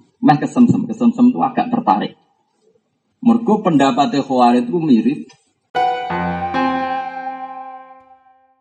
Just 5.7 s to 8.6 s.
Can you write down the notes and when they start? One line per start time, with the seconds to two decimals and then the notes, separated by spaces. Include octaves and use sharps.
5.75 B4 F#5 G5
6.10 F2
6.54 C4 G#5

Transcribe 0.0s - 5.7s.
Meh kesem-sem. Kesem-sem itu agak tertarik. Mergo pendapatnya Khawarij itu mirip